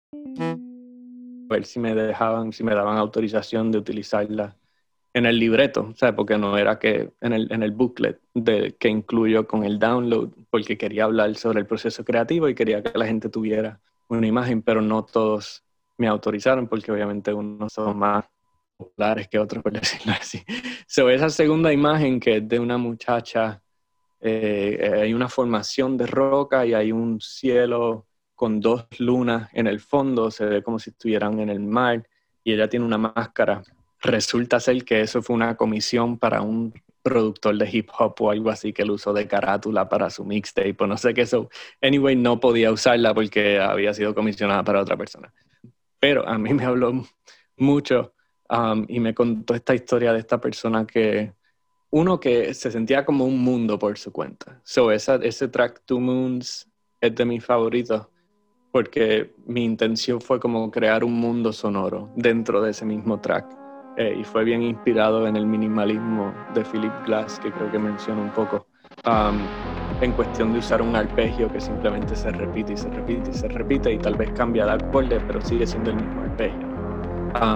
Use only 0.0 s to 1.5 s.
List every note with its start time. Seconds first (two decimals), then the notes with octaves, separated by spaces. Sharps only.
0.13 D4
0.26 C4
0.38 E3 B3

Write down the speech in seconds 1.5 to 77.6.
ver si me dejaban, si me daban autorización de utilizarla en el libreto, sea, porque no era que en el, en el booklet que incluyo con el download, porque quería hablar sobre el proceso creativo y quería que la gente tuviera una imagen, pero no todos me autorizaron porque obviamente unos son más populares que otros, por decirlo así. So, esa segunda imagen que es de una muchacha, eh, hay una formación de roca y hay un cielo con dos lunas en el fondo, se ve como si estuvieran en el mar y ella tiene una máscara resulta ser que eso fue una comisión para un productor de hip hop o algo así que él usó de carátula para su mixtape o no sé qué eso. Anyway, no podía usarla porque había sido comisionada para otra persona. Pero a mí me habló mucho um, y me contó esta historia de esta persona que, uno que se sentía como un mundo por su cuenta. So, esa, ese track Two Moons es de mis favoritos porque mi intención fue como crear un mundo sonoro dentro de ese mismo track eh, y fue bien inspirado en el minimalismo de Philip Glass, que creo que menciona un poco, en cuestión de usar un arpegio que simplemente se repite y se repite y se repite y tal vez cambia de acorde, pero sigue siendo el mismo arpegio.